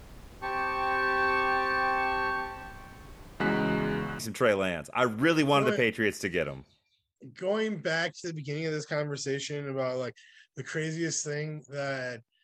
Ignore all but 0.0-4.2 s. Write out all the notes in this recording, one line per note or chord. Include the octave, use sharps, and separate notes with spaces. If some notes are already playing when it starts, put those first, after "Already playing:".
C4 G4 A5 C#6
E2 C#3 G#3 F#4 F#6 B6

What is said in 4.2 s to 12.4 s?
some Trey Lance. I really wanted the Patriots to get him. going back to the beginning of this conversation about like the craziest thing that